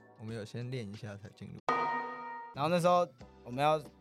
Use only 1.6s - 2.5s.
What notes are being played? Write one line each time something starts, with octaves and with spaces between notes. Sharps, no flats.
B3 A#4